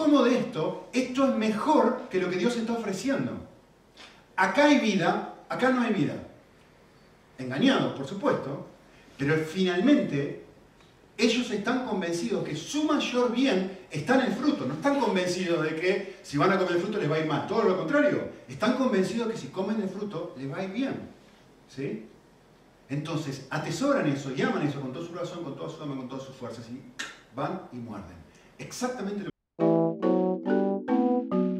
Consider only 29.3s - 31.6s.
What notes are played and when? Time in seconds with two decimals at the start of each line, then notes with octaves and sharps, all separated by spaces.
29.60 E3 A3 E4 G4 D5
30.02 F#3 B3 E4 A4 C5
30.46 G3 B3 D4 F#4 A4
30.88 A3 B3 C4 E4 B4
31.32 F#3 B3 F#4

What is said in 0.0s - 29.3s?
como de esto, esto es mejor que lo que Dios está ofreciendo. Acá hay vida, acá no hay vida. Engañados, por supuesto, pero finalmente ellos están convencidos que su mayor bien está en fruto. No están convencidos de que si van a comer el fruto les va a ir mal. Todo lo contrario. Están convencidos que si comen el fruto les va a ir bien. ¿Sí? Entonces, atesoran eso y aman eso con todo su corazón, con toda su alma, con todas sus fuerzas. Y van y muerden. Exactamente lo